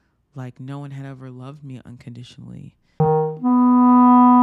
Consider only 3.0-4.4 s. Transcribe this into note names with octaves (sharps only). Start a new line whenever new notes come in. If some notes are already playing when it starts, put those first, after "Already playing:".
Already playing: D#3
B3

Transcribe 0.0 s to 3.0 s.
Like no one had ever loved me unconditionally